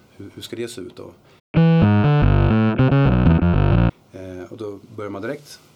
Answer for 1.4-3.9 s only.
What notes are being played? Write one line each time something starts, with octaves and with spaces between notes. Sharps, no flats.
E3
G#2
D3
G1
A2
C3
C#3
B1
E2
F2
G1
A#1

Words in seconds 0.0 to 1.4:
Hur, hur ska det se ut då?